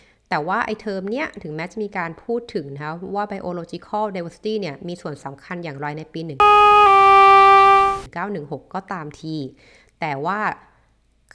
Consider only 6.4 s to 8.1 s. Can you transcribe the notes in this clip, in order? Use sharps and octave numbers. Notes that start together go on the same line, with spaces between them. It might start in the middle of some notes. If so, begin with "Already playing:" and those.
Already playing: G#4
G4